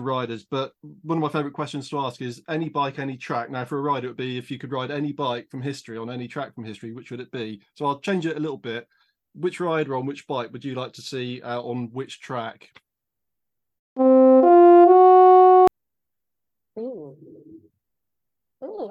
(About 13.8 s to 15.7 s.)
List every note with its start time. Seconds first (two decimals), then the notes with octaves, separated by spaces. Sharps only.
13.98 C4
14.43 F4
14.87 F#4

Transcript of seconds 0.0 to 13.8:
riders, but one of my favourite questions to ask is any bike, any track. Now, for a rider, it would be if you could ride any bike from history on any track from history, which would it be? So I'll change it a little bit. Which rider on which bike would you like to see out on which track?